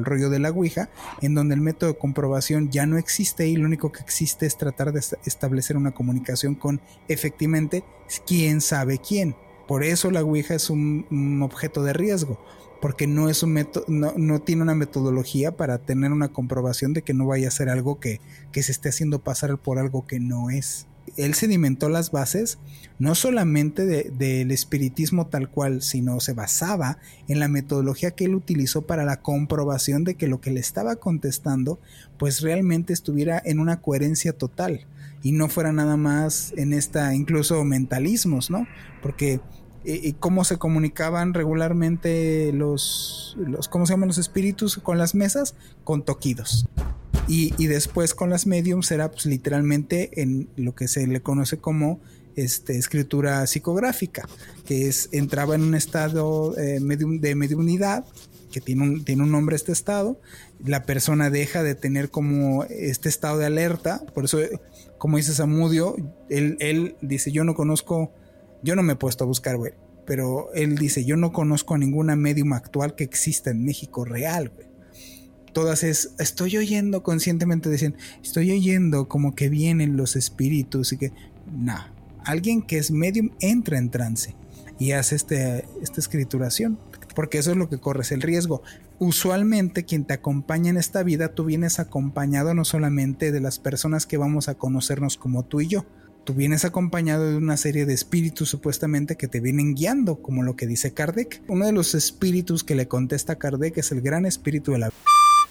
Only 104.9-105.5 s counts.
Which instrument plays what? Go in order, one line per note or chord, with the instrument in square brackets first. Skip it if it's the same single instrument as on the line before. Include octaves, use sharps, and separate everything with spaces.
[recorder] D6